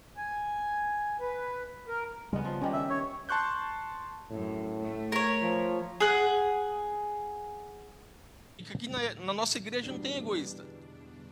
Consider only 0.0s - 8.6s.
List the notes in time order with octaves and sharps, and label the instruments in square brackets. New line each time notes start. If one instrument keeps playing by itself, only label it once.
[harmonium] G#5
B4
A#4
[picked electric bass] C#3 G3 [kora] G#3 B3
[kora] F3
[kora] G2 D#3 G4 [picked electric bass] C#4
[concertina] E5
C#5
[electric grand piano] A5 C6 C#6 F#6 G6
[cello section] F#2 [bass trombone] A2
[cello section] A3
[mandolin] A#4 C#5
[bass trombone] F3
[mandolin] G#4 F#5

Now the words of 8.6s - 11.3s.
aqui na, na nossa igreja não tem egoísta.